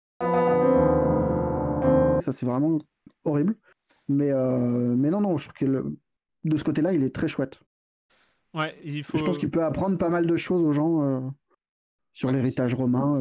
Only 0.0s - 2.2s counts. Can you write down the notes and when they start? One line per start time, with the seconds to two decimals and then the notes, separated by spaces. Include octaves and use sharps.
0.21 F3 B3
0.33 B3
0.47 D3 B3
0.61 C4
0.75 D#2
1.02 F1
1.28 F3
1.56 D3
1.82 D#2 C4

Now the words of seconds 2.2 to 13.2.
Ça, c'est vraiment horrible. Mais, mais non, non, je trouve que de ce côté-là, il est très chouette. Ouais, il faut... Je pense qu'il peut apprendre pas mal de choses aux gens sur l'héritage romain.